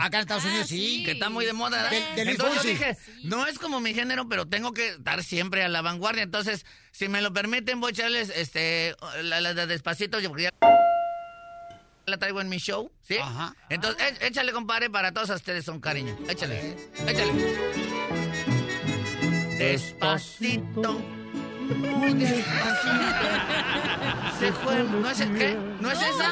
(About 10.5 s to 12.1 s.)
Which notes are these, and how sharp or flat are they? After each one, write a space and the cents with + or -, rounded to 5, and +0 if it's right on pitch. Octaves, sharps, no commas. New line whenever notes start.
F5 -30